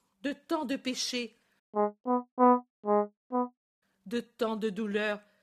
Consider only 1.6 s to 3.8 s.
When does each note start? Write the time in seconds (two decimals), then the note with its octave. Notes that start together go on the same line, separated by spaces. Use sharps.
1.76 G#3
2.07 B3
2.39 B3
2.86 G#3
3.33 B3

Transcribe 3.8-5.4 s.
de tant de douleurs,